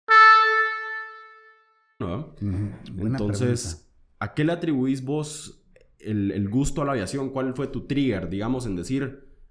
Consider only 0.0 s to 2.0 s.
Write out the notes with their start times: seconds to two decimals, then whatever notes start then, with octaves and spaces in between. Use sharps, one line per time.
0.10 A4